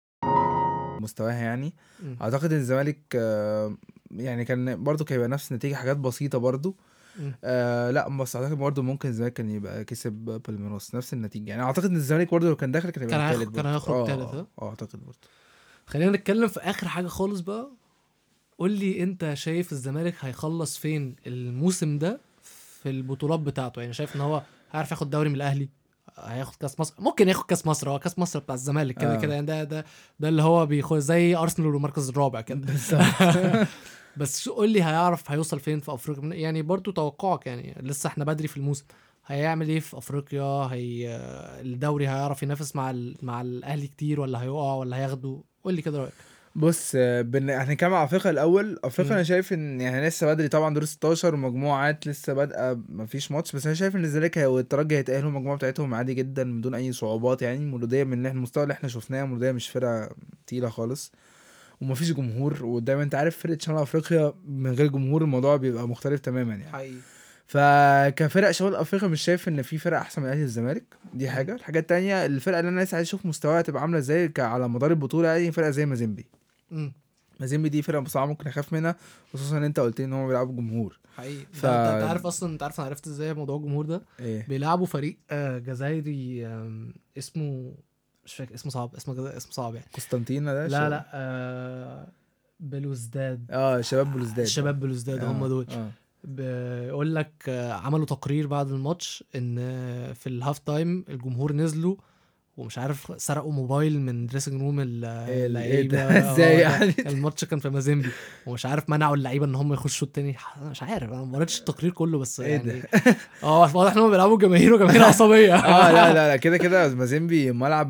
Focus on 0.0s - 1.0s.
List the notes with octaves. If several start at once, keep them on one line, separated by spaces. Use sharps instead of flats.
F2 C#3 E3 G#3 B3 A#5
B5
A#5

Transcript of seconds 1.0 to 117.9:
بمستواها يعني. مم. أعتقد ان الزمالك آه، يعني كان برضو كان يبقى نفس النتيجة حاجات بسيطة برضو. آه لا بس أعتقد برضو ممكن الزمالك كان يبقى كسب بالميراس نفس النتيجة. يعني أعتقد إن الزمالك برضو لو كان داخل كان يبقى كان التالت هياخد- كان برضو. هياخد آه،؟ آه أعتقد برضو خلينا نتكلم في آخر حاجة خالص بقى. قول لي أنت شايف الزمالك هيخلص فين الموسم ده في البطولات بتاعته؟ يعني شايف إن هو هيعرف ياخد دوري من الأهلي هياخد كأس مصر. ممكن ياخد كأس مصر هو كأس مصر بتاع الزمالك كده آه. كده يعني ده ده ده اللي هو بيخش زي أرسنال والمركز الرابع كده. بس قول لي هيعرف هيوصل فين في أفريقيا؟ يعني برضو توقعك يعني لسه إحنا بدري في الموسم. هيعمل إيه في أفريقيا؟ هي الدوري هيعرف ينافس مع ال... مع الأهلي كتير ولا هيقع ولا هياخده؟ قول لي كده رأيك. بص بن... هنتكلم على أفريقيا الأول. أفريقيا. أنا شايف إن يعني لسه بدري طبعا دور 16 ومجموعات لسه بادئة مفيش ماتش. بس أنا شايف إن الزمالك والترجي هيتأهلوا المجموعة بتاعتهم عادي جدا من دون أي صعوبات يعني. مولودية من المستوى اللي إحنا شفناه مولودية مش فرقة تقيلة خالص. ومفيش جمهور ودايما أنت عارف فرقة شمال أفريقيا من غير جمهور الموضوع بيبقى مختلف تماما يعني. حقيقي. فكفرق شمال أفريقيا مش شايف إن في فرق أحسن من الاهلي والزمالك؟ دي حاجة. الحاجة التانية الفرقة اللي أنا لسه عايز أشوف مستواها تبقى عاملة إزاي على مدار البطولة يعني فرقة زي مازيمبي. مازيمبي دي فرقة بصراحه ممكن أخاف منها خصوصا إن أنت قلت لي إن هم بيلعبوا جمهور. حقيقي. ف-. انت عارف أصلا أنت عارف أنا عرفت إزاي موضوع الجمهور ده؟ إيه؟ بيلعبوا فريق آه، جزائري اسمه مش فاكر اسمه صعب اسمه اسمه صعب يعني. قسطنطينة ده لا لا آه، بلوزداد. آه شباب بلوزداد. شباب بلوزداد آه، هم دول. آه. بيقول لك آه، عملوا تقرير بعد الماتش إن آه، في ال half time الجمهور نزلوا ومش عارف سرقوا موبايل من dressing room إيه ال- إيه اللعيبة؟ آه، إزاي ده- يعني؟ الماتش كان في مازيمبي ومش عارف منعوا اللعيبة إن هم يخشوا التاني مش عارف أنا ما قريتش التقرير كله بس إيه يعني ده؟ آه واضح إن هم بيلعبوا جماهير وجماهير عصبية آه لا لا لا كده كده مازيمبي ملعب